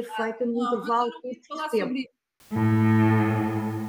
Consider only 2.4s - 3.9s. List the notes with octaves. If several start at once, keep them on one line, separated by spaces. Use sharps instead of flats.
A2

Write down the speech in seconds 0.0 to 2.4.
feita no intervalo de tempo.